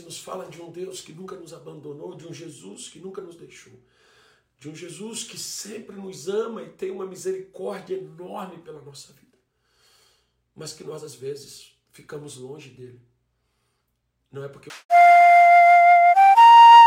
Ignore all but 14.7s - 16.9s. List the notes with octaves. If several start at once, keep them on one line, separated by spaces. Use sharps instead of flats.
F5
G5
A#5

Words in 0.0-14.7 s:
nos fala de um Deus que nunca nos abandonou, de um Jesus que nunca nos deixou de um Jesus que sempre nos ama e tem uma misericórdia enorme pela nossa vida, mas que nós às vezes ficamos longe dele. Não é porque